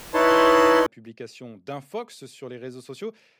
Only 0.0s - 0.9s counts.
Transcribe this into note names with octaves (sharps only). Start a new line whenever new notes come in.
D#4 E4 B4 C#5 A5 C6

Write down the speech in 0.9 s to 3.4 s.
publication d'un Fox sur les réseaux sociaux.